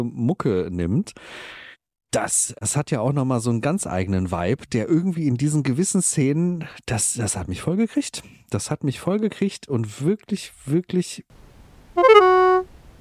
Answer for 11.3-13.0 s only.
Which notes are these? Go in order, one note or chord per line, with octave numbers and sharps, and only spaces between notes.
F4
C5
A4
G#4
F#4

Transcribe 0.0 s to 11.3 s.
Mucke nimmt, das, das hat ja auch nochmal so einen ganz eigenen Vibe, der irgendwie in diesen gewissen Szenen, das, das hat mich vollgekriegt. Das hat mich vollgekriegt und wirklich, wirklich